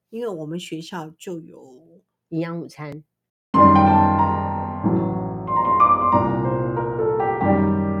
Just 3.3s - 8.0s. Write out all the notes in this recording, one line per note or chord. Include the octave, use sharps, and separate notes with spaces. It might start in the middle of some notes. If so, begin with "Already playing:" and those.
F#2 D#3 G3 C6
G5
A5
A#5
A1 A2 F#3
C6
A#5
C6
D6
C6
C2 A#2 G3 A#5
C5
A#4
A4
G4
F#2 D#3 G3 G4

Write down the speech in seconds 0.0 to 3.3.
因为我们学校就有营养午餐，